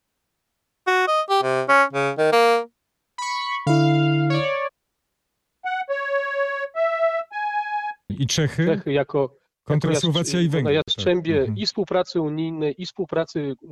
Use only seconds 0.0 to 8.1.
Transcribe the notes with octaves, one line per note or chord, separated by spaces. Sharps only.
F#4
D#5
G4
C3
C#4
C#3
D#3
A#3
B5 C#6
D3 E4 F5
C#5 D5
F#5
C#5
E5
G#5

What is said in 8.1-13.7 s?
i, I Czechy, Czechy jako kontra Słowacja i Węgry. Na Jastrzębie tak. i współpracy unijnej, i współpracy